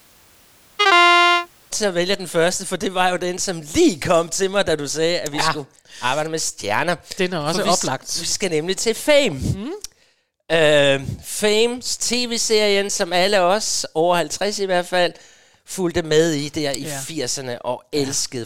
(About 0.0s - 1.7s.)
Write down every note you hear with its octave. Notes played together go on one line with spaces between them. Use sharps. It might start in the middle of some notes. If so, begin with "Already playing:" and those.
G#4
G4
F4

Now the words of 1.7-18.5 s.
til at vælge den første, for det var jo den, som lige kom til mig, da du sagde, at vi Ja. skulle arbejde med stjerner. Den er også For vi, oplagt. Vi skal nemlig til Fame. Mm. Øh, Fames tv-serien, som alle os, over 50 i hvert fald, fulgte med i der i Ja. ja. 80'erne og elskede.